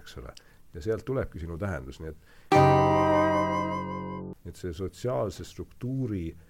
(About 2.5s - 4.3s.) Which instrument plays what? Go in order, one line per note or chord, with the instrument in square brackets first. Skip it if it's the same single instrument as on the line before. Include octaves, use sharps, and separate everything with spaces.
[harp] F#1 D6 [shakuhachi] D#4 [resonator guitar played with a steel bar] G4 [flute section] C5 B5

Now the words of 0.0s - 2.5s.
eks ole ja sealt tulebki sinu tähendus, nii et,